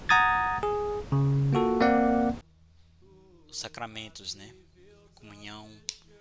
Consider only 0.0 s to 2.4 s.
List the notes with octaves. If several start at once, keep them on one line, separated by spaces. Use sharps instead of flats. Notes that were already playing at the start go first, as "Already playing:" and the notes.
F#5 A#5 D#6 G#6 A6
G#4
C#3
A#3 F4 F#4 A4
A#3 C4 D5 F#5